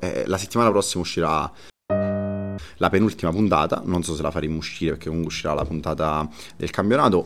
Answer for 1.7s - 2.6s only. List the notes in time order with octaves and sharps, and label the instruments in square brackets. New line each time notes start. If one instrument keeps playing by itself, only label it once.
[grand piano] G2 D#5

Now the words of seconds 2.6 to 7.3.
la penultima puntata. Non so se la faremo uscire perché comunque uscirà la puntata del campionato.